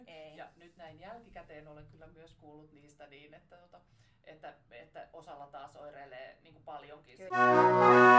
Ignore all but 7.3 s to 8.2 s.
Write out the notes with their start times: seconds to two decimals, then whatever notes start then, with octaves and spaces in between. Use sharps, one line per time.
7.31 B2 F#4
7.50 F#3 D#4
7.69 B2
7.80 G#4
7.88 B3 F#4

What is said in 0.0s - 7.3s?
ei. Ja nyt näin jälkikäteen olen kyllä myös kuullut niistä niin, että, tota, että, että osalla taas oireilee niin kuin paljonkin Kyllä.